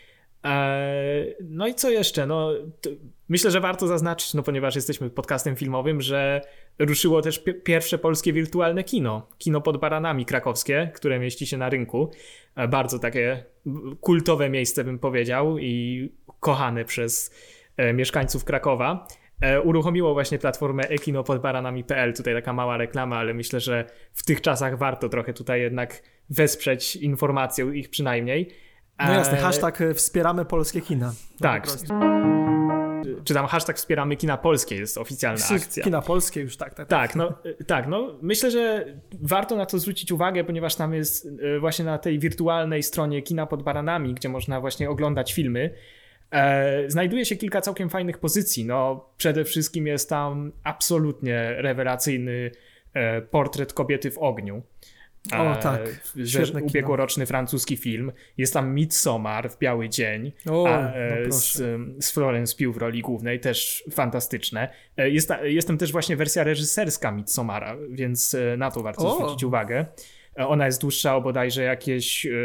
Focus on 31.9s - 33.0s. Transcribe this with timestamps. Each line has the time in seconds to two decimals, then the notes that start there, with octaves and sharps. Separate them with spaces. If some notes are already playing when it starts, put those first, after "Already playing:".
Already playing: G#3
32.01 D#4
32.23 D#3
32.47 D#3
32.69 D#4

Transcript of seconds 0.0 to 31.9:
Eee, no i co jeszcze? No, myślę, że warto zaznaczyć, no ponieważ jesteśmy podcastem filmowym, że ruszyło też pierwsze polskie wirtualne kino. Kino pod baranami krakowskie, które mieści się na rynku. E, bardzo takie kultowe miejsce, bym powiedział, i kochane przez e, mieszkańców Krakowa. E, uruchomiło właśnie platformę ekinopodbaranami.pl. Tutaj taka mała reklama, ale myślę, że w tych czasach warto trochę tutaj jednak wesprzeć informację ich przynajmniej. No jasne, hashtag wspieramy polskie kina. No tak,